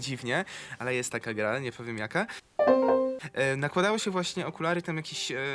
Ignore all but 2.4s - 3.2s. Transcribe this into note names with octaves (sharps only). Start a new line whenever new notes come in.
D5
C4 C5
A#4
C5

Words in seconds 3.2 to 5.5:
E, nakładało się właśnie okulary, tam jakieś e,